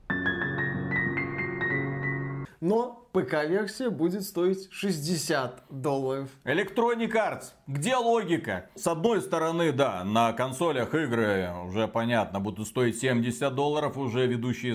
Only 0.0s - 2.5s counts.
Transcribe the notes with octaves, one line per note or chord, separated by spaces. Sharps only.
F#2 A6
G#6
C#3 A6
A#6
F#2
B6
A#6
F#2
C7
F#3 C7
A#6
C#3 B6
C#3 B6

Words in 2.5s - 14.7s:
но ПК-версия будет стоить 60 долларов. Electronic Arts. Где логика? С одной стороны, да, на консолях игры уже понятно, будут стоить 70 долларов. Уже ведущие